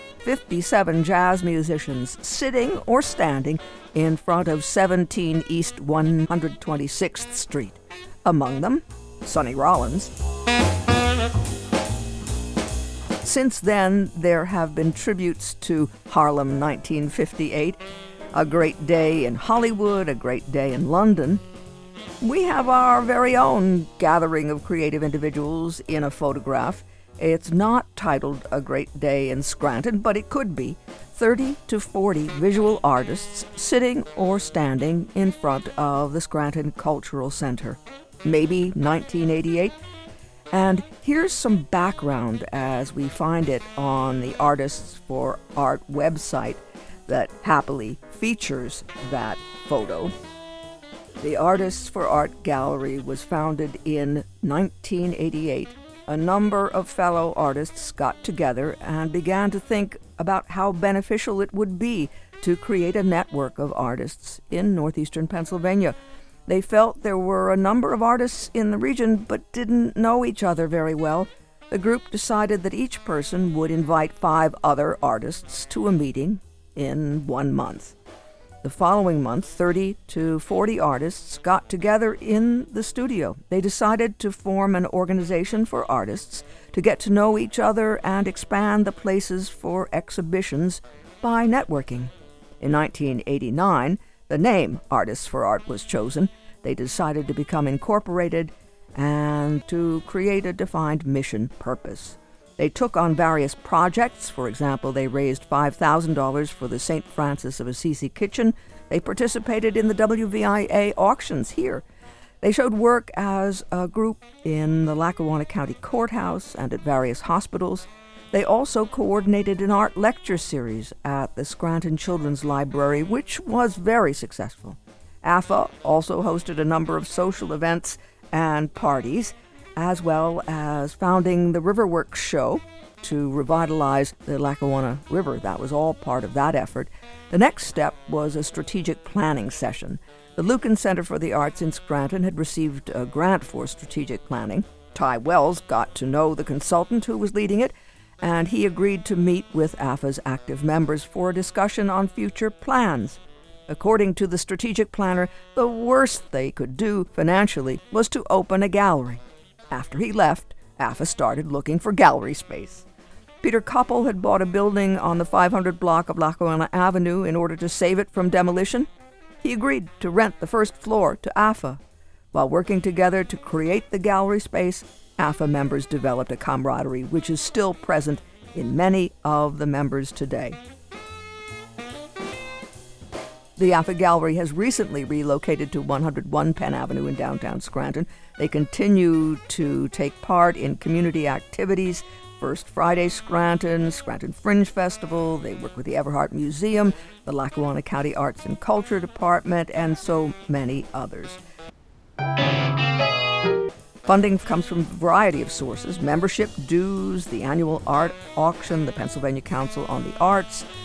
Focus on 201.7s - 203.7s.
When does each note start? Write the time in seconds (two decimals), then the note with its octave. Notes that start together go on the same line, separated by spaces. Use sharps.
202.19 C#3 E4 G5
202.38 G#1 C3 B3 C#4
202.79 A#3 C4
202.99 B2 G#4 C#5 E5 G#5
203.43 F3 G4 A#4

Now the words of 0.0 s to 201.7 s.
57 jazz musicians sitting or standing in front of 17 East 126th Street. Among them, Sonny Rollins. Since then, there have been tributes to Harlem 1958, A Great Day in Hollywood, A Great Day in London. We have our very own gathering of creative individuals in a photograph. It's not titled A Great Day in Scranton, but it could be. 30 to 40 visual artists sitting or standing in front of the Scranton Cultural Center. Maybe 1988. And here's some background as we find it on the Artists for Art website that happily features that photo. The Artists for Art Gallery was founded in 1988 a number of fellow artists got together and began to think about how beneficial it would be to create a network of artists in northeastern Pennsylvania. They felt there were a number of artists in the region but didn't know each other very well. The group decided that each person would invite five other artists to a meeting in one month. The following month, 30 to 40 artists got together in the studio. They decided to form an organization for artists to get to know each other and expand the places for exhibitions by networking. In 1989, the name Artists for Art was chosen. They decided to become incorporated and to create a defined mission purpose. They took on various projects. For example, they raised $5,000 for the St. Francis of Assisi Kitchen. They participated in the WVIA auctions here. They showed work as a group in the Lackawanna County Courthouse and at various hospitals. They also coordinated an art lecture series at the Scranton Children's Library, which was very successful. AFA also hosted a number of social events and parties as well as founding the Riverworks Show to revitalize the Lackawanna River. That was all part of that effort. The next step was a strategic planning session. The Lucan Center for the Arts in Scranton had received a grant for strategic planning. Ty Wells got to know the consultant who was leading it, and he agreed to meet with AFA's active members for a discussion on future plans. According to the strategic planner, the worst they could do financially was to open a gallery. After he left, AFA started looking for gallery space. Peter Koppel had bought a building on the 500 block of Lackawanna Avenue in order to save it from demolition. He agreed to rent the first floor to AFA. While working together to create the gallery space, AFA members developed a camaraderie which is still present in many of the members today. The AFA Gallery has recently relocated to 101 Penn Avenue in downtown Scranton. They continue to take part in community activities. First Friday Scranton, Scranton Fringe Festival. They work with the Everhart Museum, the Lackawanna County Arts and Culture Department, and so many others.